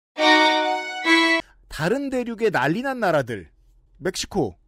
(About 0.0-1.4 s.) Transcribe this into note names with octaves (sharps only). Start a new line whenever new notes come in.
D#4 F#4 D6 A#6
F#5
E4 C#6 B6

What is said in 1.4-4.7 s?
다른 대륙의 난리난 나라들 멕시코,